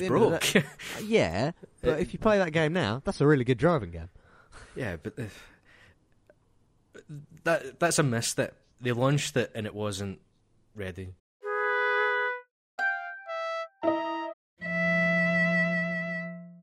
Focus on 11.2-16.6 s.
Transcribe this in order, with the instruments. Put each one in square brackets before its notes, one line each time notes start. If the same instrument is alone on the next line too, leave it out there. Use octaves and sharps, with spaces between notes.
[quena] G#4 [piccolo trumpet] B4
[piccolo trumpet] F5 [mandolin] G5
[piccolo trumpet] E5
[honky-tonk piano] E4 D#5 [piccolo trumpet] A#5
[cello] F3 E5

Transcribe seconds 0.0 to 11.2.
at the end of broke. Uh, yeah, but It- if you play that game now, that's a really good driving game. yeah, but uh, that that's a misstep. They launched it and it wasn't ready.